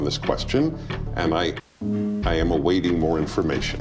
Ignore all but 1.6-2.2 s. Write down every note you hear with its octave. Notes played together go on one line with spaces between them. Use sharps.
G#2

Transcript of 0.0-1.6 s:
this question, and I,